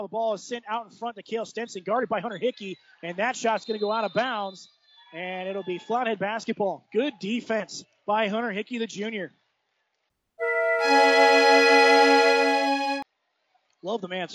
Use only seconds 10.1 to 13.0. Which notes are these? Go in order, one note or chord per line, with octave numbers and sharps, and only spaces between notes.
A#4 E5
C#4 G#5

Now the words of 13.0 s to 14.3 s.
Love the man's